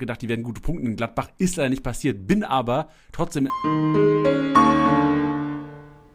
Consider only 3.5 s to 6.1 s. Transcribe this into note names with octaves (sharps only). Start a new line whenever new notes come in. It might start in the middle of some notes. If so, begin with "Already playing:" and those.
Already playing: C6
D#3
G#3
C#4
D#2 C#6
D3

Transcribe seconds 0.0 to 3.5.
gedacht, die werden gute Punkte in Gladbach, ist leider nicht passiert, bin aber trotzdem in